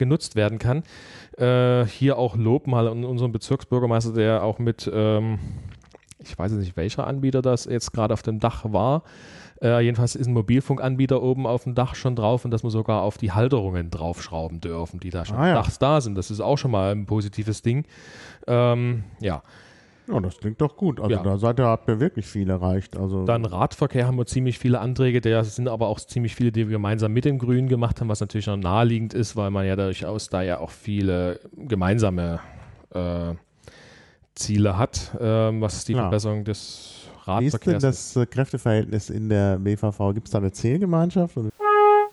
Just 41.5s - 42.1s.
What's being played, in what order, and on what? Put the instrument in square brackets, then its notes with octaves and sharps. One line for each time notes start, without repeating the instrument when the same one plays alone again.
[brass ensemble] G#4